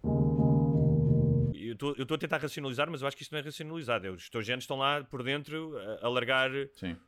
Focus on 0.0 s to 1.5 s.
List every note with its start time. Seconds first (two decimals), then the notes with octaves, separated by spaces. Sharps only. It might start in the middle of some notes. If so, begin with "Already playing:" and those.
0.04 D#2 C#3 G#3
0.38 D#2 C#3 G#3
0.72 F1 D#2 D#3
1.07 F1 D#2 D#3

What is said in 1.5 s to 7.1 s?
Eu estou a tentar racionalizar, mas eu acho que isto não é racionalizado. É, Os teus genes estão lá por dentro a, a largar Sim.